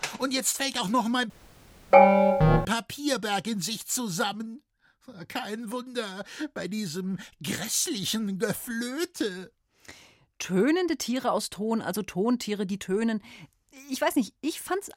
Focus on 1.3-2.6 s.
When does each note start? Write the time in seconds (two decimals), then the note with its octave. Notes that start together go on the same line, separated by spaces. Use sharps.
1.93 G3 C#5 G5 G#5
2.40 D1 A#2 D#3 E3